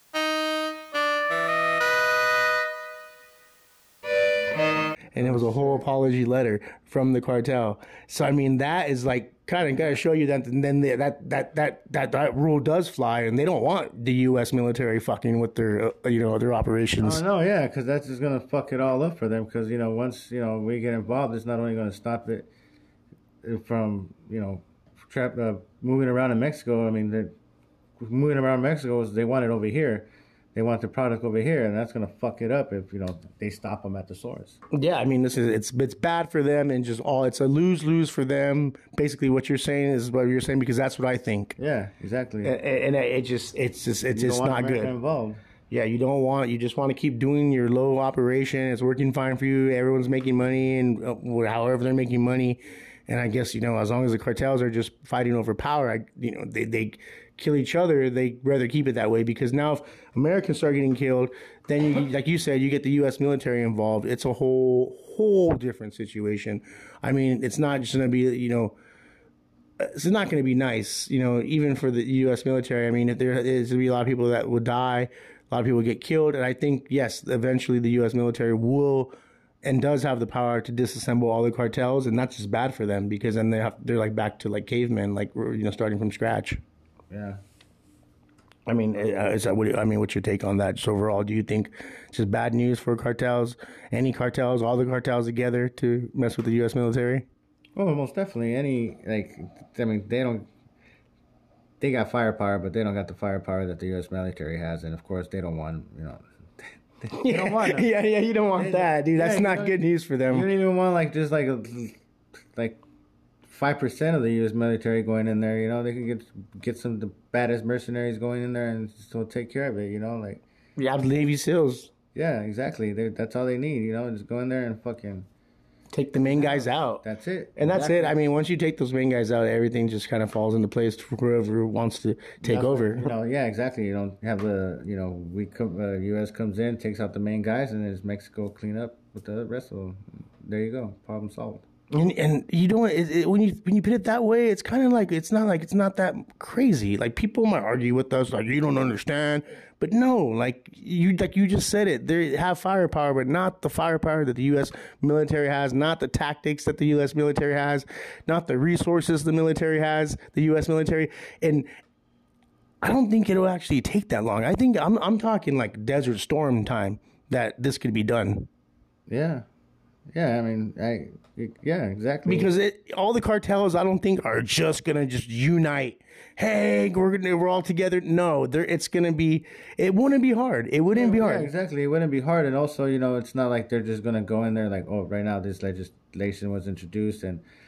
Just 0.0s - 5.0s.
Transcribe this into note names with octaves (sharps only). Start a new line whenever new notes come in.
D#4
D4 D5
E3
D#5
B4
B4 D5
D#3 D#5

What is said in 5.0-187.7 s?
And it was a whole apology letter from the cartel. So I mean, that is like kind of got to show you that then the, that that that that that rule does fly, and they don't want the U.S. military fucking with their uh, you know their operations. Oh no, yeah, because that's just gonna fuck it all up for them. Because you know, once you know we get involved, it's not only gonna stop it from you know trap uh, moving around in Mexico. I mean, moving around Mexico is they want it over here. They want the product over here, and that's gonna fuck it up if you know they stop them at the source. Yeah, I mean, this is it's it's bad for them, and just all it's a lose lose for them. Basically, what you're saying is what you're saying because that's what I think, Yeah, exactly. and, and it just it's just it's just not America good. Involved. Yeah, you don't want. You just want to keep doing your low operation. It's working fine for you. Everyone's making money, and uh, however they're making money. And I guess you know, as long as the cartels are just fighting over power, I, you know, they they kill each other. They rather keep it that way because now if Americans start getting killed, then you, like you said, you get the U.S. military involved. It's a whole whole different situation. I mean, it's not just going to be you know it's not going to be nice, you know, even for the U.S. military. I mean, if there is going to be a lot of people that will die, a lot of people get killed, and I think yes, eventually the U.S. military will and does have the power to disassemble all the cartels, and that's just bad for them because then they have they're like back to like cavemen, like you know, starting from scratch. Yeah. I mean, uh, is that what, I mean, what's your take on that? Just overall, do you think just bad news for cartels? Any cartels, all the cartels together to mess with the U.S. military? Oh, most definitely. Any like, I mean, they don't. They got firepower, but they don't got the firepower that the U.S. military has, and of course, they don't want you know. They don't want yeah, yeah, you don't want that, dude. That's Yeah, not good news for them. You don't even want like just like a, like five percent of the U.S. military going in there. You know, they could get get some of the baddest mercenaries going in there and still take care of it. You know, like Yeah, Navy SEALs yeah, exactly. They, that's all they need. You know, just go in there and fucking. Take the main guys out. That's it. And that's Exactly. it. I mean, once you take those main guys out, everything just kind of falls into place for whoever wants to take over. You know, yeah, exactly. You don't have the, you know, we come, uh, U.S. comes in, takes out the main guys, and then it's Mexico clean up with the rest of them. There you go, problem solved. And, and you don't it, it, when you when you put it that way, it's kind of like it's not like it's not that crazy. Like people might argue with us, like you don't understand, but no, like you like you just said it. They have firepower, but not the firepower that the U.S. military has, not the tactics that the U.S. military has, not the resources the military has, the U.S. military, and I don't think it'll actually take that long. I think I'm I'm talking like Desert Storm time that this could be done. Yeah, yeah. I mean, I, yeah, exactly. because it, all the cartels I don't think are just gonna just unite. Hey, we're gonna we're all together. No, there it's gonna be. It wouldn't be hard. It wouldn't be Yeah, hard. exactly. It wouldn't be hard, and also, you know, it's not like they're just gonna go in there like, oh, right now this legislation was introduced, and